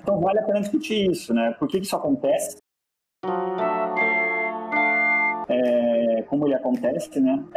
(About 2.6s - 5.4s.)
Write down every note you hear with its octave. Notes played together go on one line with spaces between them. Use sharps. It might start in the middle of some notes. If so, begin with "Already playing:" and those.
F3 F#3
A3 D4 E5
A3 A4 C#5 C7
D4 F5 C7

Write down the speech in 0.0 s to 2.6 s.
Então, vale a pena discutir isso, né? Por que, que isso acontece?